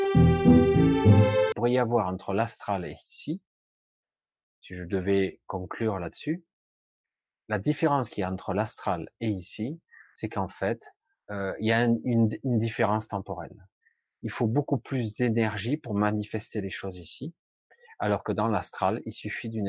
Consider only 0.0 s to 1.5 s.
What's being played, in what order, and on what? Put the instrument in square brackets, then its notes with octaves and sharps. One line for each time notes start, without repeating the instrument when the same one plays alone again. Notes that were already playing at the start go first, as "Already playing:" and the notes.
Already playing: [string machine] G4
[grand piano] E1
E2 C3 E3 B3
[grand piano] A1 [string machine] A4
[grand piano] A2 G3 C4 [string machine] C5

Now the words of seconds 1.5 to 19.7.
pourrait y avoir entre l'astral et ici, si je devais conclure là-dessus, la différence qu'il y a entre l'astral et ici, c'est qu'en fait, euh, il y a une, une, différence temporelle. Il faut beaucoup plus d'énergie pour manifester les choses ici, alors que dans l'astral, il suffit d'une